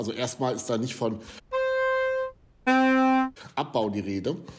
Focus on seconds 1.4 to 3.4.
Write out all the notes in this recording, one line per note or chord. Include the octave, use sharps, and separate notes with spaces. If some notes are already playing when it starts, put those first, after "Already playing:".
C5
C4